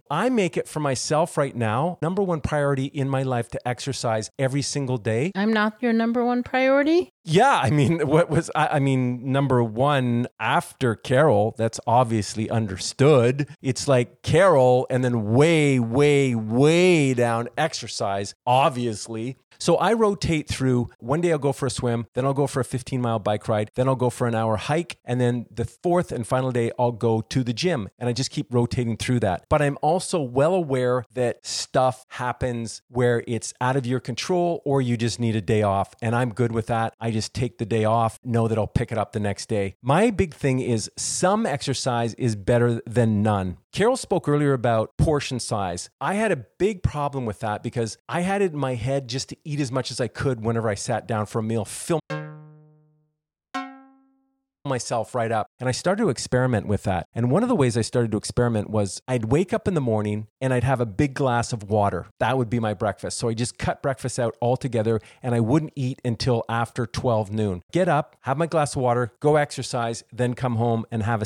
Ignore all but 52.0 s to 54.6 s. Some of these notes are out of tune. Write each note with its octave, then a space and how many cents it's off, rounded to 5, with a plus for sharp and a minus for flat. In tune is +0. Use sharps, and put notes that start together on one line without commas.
D#3 -35 C5 +45
C4 +40 F#5 +0 C6 +35